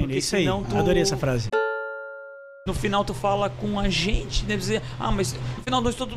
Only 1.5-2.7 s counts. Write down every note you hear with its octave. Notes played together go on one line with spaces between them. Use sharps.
A4 C#5 F6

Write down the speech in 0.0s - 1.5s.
porque isso aí. tu- Adorei essa frase.